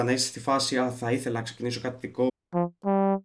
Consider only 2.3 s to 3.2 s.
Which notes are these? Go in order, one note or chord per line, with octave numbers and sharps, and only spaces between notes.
F3
G3